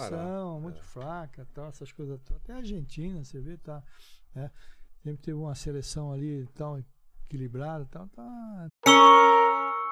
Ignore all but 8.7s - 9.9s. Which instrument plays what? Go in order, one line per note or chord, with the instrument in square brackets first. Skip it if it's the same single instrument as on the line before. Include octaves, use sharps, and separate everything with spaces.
[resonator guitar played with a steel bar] C#4 [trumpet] A#4 [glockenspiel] C#6 E6 C#7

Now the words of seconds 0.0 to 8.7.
seleção, muito É. fraca, tal, essas coisas. Até a Argentina, você vê, tá, né? Sempre teve uma seleção ali tal equilibrada, tal, tá.